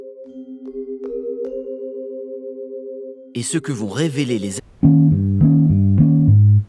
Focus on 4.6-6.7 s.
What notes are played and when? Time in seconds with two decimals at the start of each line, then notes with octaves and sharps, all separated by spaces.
4.83 D#3 A#3 C#4
5.11 G2
5.41 D#3 A#3 C#4
5.70 G2
5.98 D#3 A#3 C#4
6.28 G#2